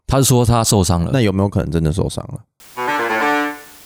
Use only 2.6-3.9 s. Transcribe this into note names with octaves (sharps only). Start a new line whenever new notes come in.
B2
D3
A#2
A2
D3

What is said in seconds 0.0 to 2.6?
他是说他受伤了，那有没有可能真的受伤了？